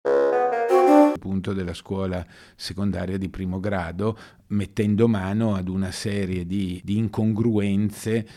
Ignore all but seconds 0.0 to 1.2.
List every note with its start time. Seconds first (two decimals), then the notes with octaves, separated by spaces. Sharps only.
0.05 C#2
0.32 B3
0.52 A#3
0.70 C4 F#4
0.87 D4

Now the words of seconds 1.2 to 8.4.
punto della scuola secondaria di primo grado, mettendo mano ad una serie di, di incongruenze